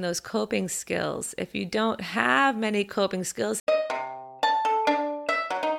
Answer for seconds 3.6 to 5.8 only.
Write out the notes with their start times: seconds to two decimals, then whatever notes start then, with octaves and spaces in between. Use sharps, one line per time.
3.68 D#5
3.90 C3
4.43 A5
4.65 A4
4.87 D4
5.29 E5
5.50 F#3
5.63 D#4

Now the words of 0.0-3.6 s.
those coping skills. If you don't have many coping skills,